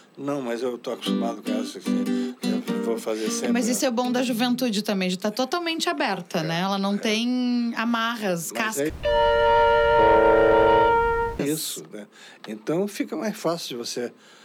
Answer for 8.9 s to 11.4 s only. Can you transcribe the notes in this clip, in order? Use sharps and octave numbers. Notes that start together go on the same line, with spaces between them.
A#4 D5 A#5
A2